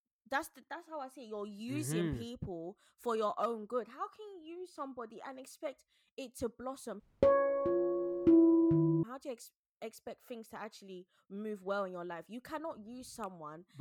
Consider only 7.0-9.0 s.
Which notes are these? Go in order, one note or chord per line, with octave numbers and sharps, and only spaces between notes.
C#5
F4
E4
D#3